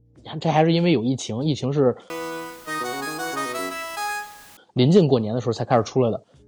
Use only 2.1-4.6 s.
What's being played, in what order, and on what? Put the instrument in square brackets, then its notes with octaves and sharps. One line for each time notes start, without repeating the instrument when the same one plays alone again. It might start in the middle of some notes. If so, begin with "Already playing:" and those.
Already playing: [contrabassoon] E3 [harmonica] B3 B4
[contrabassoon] D#3 [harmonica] D#4 D#5
[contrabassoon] B2 [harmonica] F#4 F#5
[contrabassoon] C#3
[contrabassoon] D#3 [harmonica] G#4 G#5
[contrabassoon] E3 [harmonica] F#4 F#5
[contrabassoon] C#3 [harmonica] D#4 D#5
[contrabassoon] B2
[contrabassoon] F#2 [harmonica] E4 E5
[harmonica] E4 E5
G#4 G#5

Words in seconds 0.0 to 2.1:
这还是因为有疫情，疫情是